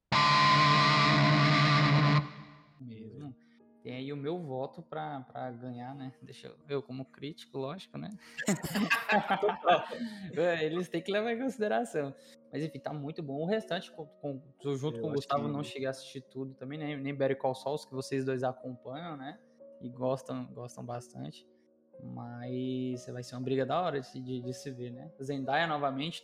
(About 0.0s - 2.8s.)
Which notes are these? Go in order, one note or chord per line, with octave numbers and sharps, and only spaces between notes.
C#2 D3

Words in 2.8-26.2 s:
mesmo. Tem aí o meu voto pra, pra ganhar, né? Deixa eu, eu como crítico, lógico, né? É, eles têm que levar em consideração. Mas enfim, tá muito bom. O restante, com, com, junto eu com o Gustavo, que... não cheguei a assistir tudo também, né? Nem Barry Call Saul, que vocês dois acompanham, né? E gostam, gostam bastante. Mas vai ser uma briga da hora de, de, de se ver, né? Zendaya novamente